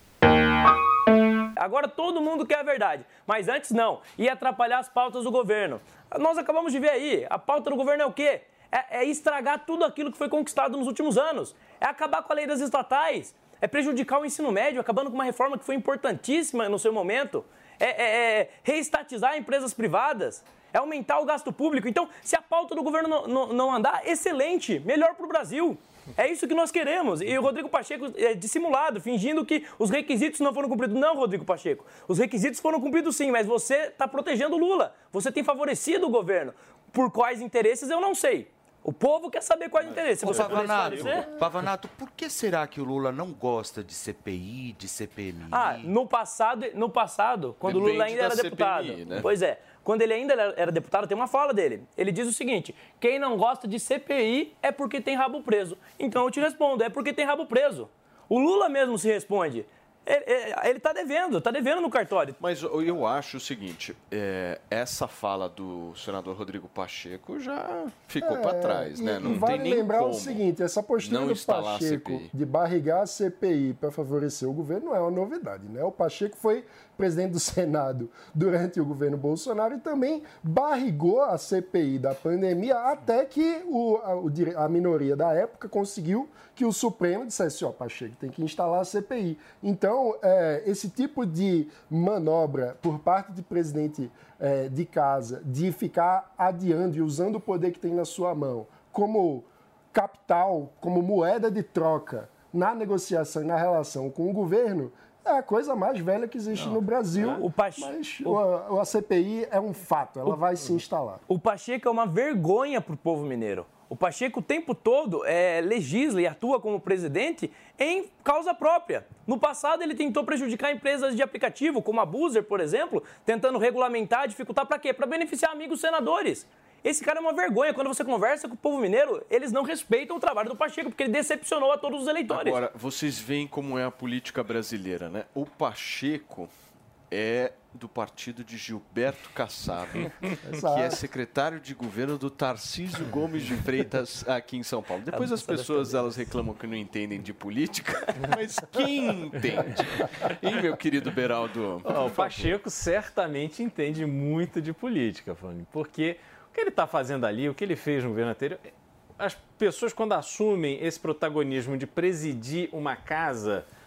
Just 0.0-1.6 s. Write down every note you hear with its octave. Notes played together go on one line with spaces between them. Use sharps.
D#2
C#6 D#6
A3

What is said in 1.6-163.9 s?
Agora todo mundo quer a verdade. Mas antes não. Ia atrapalhar as pautas do governo. Nós acabamos de ver aí. A pauta do governo é o quê? É, é estragar tudo aquilo que foi conquistado nos últimos anos. É acabar com a lei das estatais. É prejudicar o ensino médio, acabando com uma reforma que foi importantíssima no seu momento. É, é- é reestatizar empresas privadas. É aumentar o gasto público. Então, se a pauta do governo não, não- não andar, excelente, melhor para o Brasil. É isso que nós queremos. E o Rodrigo Pacheco é dissimulado, fingindo que os requisitos não foram cumpridos. Não, Rodrigo Pacheco. Os requisitos foram cumpridos sim, mas você está protegendo o Lula. Você tem favorecido o governo. Por quais interesses, eu não sei. O povo quer saber quais interesses. Se Ô, Pavanato. Pavanato, por que será que o Lula não gosta de CPI, de CPMI? Ah, no passado, no passado, quando o Depende Lula ainda da era CPMI, deputado. né? Pois é. Quando ele ainda era deputado, tem uma fala dele. Ele diz o seguinte: quem não gosta de CPI é porque tem rabo preso. Então eu te respondo, é porque tem rabo preso. O Lula mesmo se responde. Ele, ele- ele tá devendo, tá devendo no cartório. Mas eu- acho o seguinte, é, essa fala do senador Rodrigo Pacheco já ficou É, para trás, e- né? e Não vale tem nem lembrar como o seguinte, essa postura não do Pacheco de barrigar a CPI para favorecer o governo não é uma novidade, né? O Pacheco foi presidente do Senado durante o governo Bolsonaro e também barrigou a CPI da pandemia até que o, a, a minoria da época conseguiu que o Supremo dissesse, ó, Pacheco, tem que instalar a CPI. Então, é, esse tipo de manobra por parte de presidente é, de casa de ficar adiando e usando o poder que tem na sua mão como capital, como moeda de troca na negociação e na relação com o governo, é a coisa mais velha que existe no Brasil. O Pache- Mas o- a, a CPI é um fato, ela vai se instalar. O Pacheco é uma vergonha para o povo mineiro. O Pacheco o tempo todo é, legisla e atua como presidente em causa própria. No passado ele tentou prejudicar empresas de aplicativo, como a Boozer, por exemplo, tentando regulamentar, dificultar para quê? Para beneficiar amigos senadores. Esse cara é uma vergonha. Quando você conversa com o povo mineiro, eles não respeitam o trabalho do Pacheco, porque ele decepcionou a todos os eleitores. Agora, vocês veem como é a política brasileira, né? O Pacheco é do partido de Gilberto Kassab, que é secretário de governo do Tarcísio Gomes de Freitas aqui em São Paulo. Depois as pessoas elas reclamam que não entendem de política, mas quem entende? Hein, meu querido Beraldo? Ó, o Pacheco certamente entende muito de política, porque que ele está fazendo ali, o que ele fez no governo anterior, as pessoas quando assumem esse protagonismo de presidir uma casa,